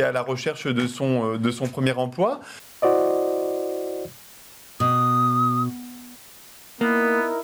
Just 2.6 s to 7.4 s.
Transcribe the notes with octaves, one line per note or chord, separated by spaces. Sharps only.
E4 F#4 C5 D5 D#5
B2 D#6
A#3 B3 D#4 E4 A#4